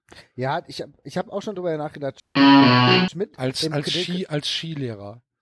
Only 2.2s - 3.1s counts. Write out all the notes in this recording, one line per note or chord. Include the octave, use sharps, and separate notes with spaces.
C#3
B2
F#3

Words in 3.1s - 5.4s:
Schmidt Als als Kritik- Ski als Skilehrer.